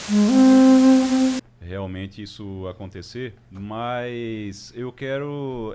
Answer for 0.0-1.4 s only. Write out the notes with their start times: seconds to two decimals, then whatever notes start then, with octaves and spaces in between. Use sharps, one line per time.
0.09 G#3
0.29 C4
1.09 C4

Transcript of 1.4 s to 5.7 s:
realmente isso acontecer, mas eu quero